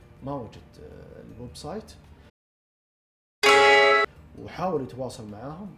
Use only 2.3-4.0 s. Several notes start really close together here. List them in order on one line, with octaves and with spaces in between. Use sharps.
G#4 C#4 E5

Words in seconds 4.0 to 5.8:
وحاول يتواصل معاهم.